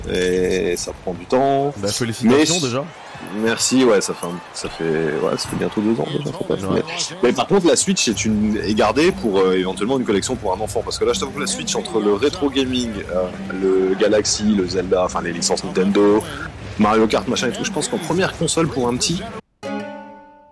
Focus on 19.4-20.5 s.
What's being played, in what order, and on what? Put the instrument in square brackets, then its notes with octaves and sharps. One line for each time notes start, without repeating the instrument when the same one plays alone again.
[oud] G#3 C#4 G#4
D4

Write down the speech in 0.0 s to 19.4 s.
et ça prend du temps. Bah félicitations déjà Merci, ouais, ça fait, ça fait, ouais, ça fait bientôt deux ans déjà. Mais, par contre, la Switch est, une, est gardée pour euh, éventuellement une collection pour un enfant. Parce que là, je t'avoue que la Switch, entre le rétro gaming, euh, le Galaxy, le Zelda, enfin les licences Nintendo, Mario Kart, machin et tout, je pense qu'en première console pour un petit,